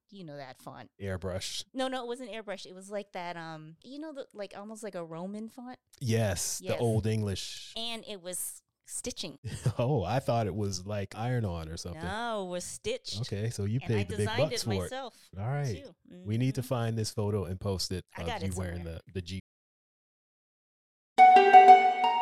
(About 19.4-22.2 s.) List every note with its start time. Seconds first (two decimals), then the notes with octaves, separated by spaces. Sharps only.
21.18 F#5
21.36 G4
21.53 F#5
21.68 F#5
22.04 A#5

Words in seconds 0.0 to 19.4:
You know that font. Airbrush. No, no, it wasn't airbrush. It was like that, um, you know, the, like almost like a Roman font. Yes, the old English. And it was stitching. Oh, I thought it was like iron on or something. No, it was stitched. Okay, so you And I the big designed bucks it for it. myself. All right. too. We need to Mhm. find this photo and post it I of got you it wearing the, the G